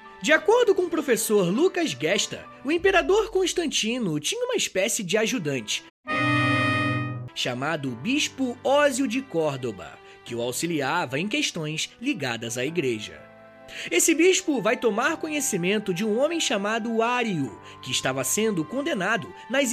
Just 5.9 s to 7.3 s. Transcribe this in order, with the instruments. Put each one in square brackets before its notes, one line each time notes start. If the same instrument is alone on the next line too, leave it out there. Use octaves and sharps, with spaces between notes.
[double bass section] G#2 B2 [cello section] C4 D4 [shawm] D#5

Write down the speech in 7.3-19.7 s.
chamado Bispo Ósio de Córdoba, que o auxiliava em questões ligadas à igreja. Esse bispo vai tomar conhecimento de um homem chamado Ario, que estava sendo condenado nas